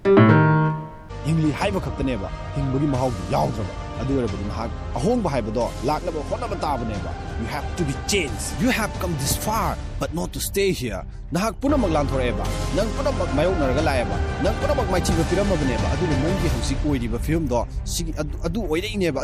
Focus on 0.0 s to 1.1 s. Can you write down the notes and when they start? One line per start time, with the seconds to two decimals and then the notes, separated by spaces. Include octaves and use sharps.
0.05 G3
0.17 A2
0.29 D#3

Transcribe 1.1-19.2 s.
ꯍꯤꯡꯂꯤ ꯍꯥꯏꯕ ꯈꯛꯇꯅꯦꯕ ꯍꯤꯡꯕꯒꯤ ꯃꯍꯥꯎꯗꯨ ꯌꯥꯎꯗ꯭ꯔꯕ ꯑꯗꯨ ꯑꯣꯏꯔꯕꯗꯤ ꯅꯍꯥꯛ ꯑꯍꯣꯡꯕ ꯍꯥꯏꯕꯗꯣ ꯂꯥꯛꯅꯕ ꯍꯣꯠꯅꯕ ꯇꯥꯕꯅꯦꯕ you have to be changed you have come this far but not to stay here. Nahak punamak lanthoreba. Nang punamak mayok naraga laeba. Nang punamak mai chiba piramabneba. Adu ne mongi hausi oiri ba film do. Sig adu adu oire ineba.